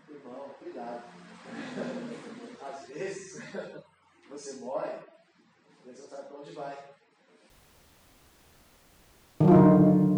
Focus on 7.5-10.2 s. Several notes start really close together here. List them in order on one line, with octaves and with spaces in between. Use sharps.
D#3 F#3 F4 D#4 D3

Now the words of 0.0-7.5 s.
Irmão, cuidado. Às vezes você morre e você não sabe para onde vai.